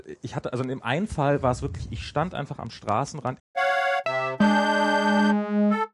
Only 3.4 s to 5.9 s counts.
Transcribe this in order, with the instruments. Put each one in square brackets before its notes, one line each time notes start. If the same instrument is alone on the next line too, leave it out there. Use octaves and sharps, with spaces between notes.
[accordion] C#5 F5 F#5
[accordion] C3 [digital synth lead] E5
[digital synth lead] G#3 [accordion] D4 G6
[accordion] A4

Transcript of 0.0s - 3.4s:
ich hatte also in dem einen Fall war es wirklich, ich stand einfach am Straßenrand,